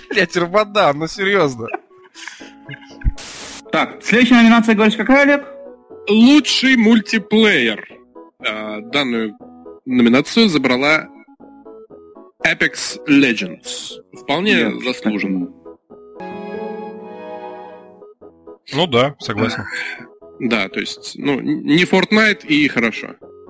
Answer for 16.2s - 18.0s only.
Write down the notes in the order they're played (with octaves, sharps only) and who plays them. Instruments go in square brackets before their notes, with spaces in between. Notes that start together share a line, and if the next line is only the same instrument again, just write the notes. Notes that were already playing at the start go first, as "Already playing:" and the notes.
Already playing: [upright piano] F#3 [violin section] E4 G#4 C#5 G#5
[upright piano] G#3
A3
[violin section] D#4 F#4 B4 D#5 G#5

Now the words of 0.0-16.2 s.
Блять, Равадан, ну серьезно. Так, следующая номинация, говоришь, какая, Олег? Лучший мультиплеер. А, Данную номинацию забрала Apex Legends. Вполне Я заслуженно.